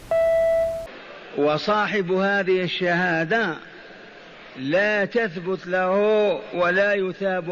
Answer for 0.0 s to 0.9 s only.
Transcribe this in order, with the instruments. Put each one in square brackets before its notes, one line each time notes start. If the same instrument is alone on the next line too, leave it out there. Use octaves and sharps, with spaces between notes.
[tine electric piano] E5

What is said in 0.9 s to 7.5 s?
وصاحب هذه الشهادة لا تثبت له ولا يثاب